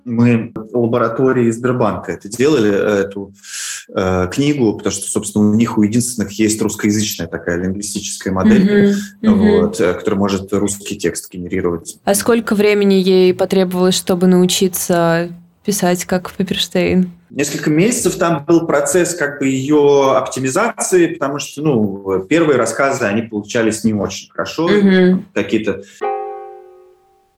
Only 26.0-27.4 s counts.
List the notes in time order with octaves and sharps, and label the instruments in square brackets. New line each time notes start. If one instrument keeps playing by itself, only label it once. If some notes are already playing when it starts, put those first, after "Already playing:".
[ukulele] F#4 G#4 C5 G5